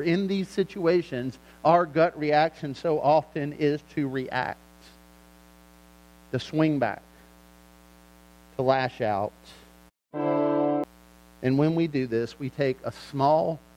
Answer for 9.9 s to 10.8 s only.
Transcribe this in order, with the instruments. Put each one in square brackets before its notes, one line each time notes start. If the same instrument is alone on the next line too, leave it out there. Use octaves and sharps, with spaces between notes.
[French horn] D3 [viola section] E4 C5